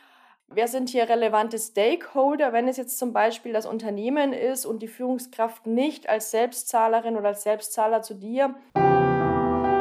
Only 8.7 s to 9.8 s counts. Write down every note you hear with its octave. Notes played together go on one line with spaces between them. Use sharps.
E2 C#3 F3 G4
F1 E2 E3
G4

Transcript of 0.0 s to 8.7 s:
Wer sind hier relevante Stakeholder, wenn es jetzt zum Beispiel das Unternehmen ist und die Führungskraft nicht als Selbstzahlerin oder als Selbstzahler zu dir